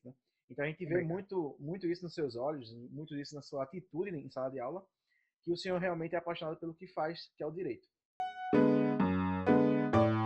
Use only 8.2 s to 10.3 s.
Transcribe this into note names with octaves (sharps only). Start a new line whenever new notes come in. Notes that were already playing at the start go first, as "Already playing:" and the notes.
Already playing: F#5
D3 G#3 B3
F#2
D3 G#3 B3
A2 D5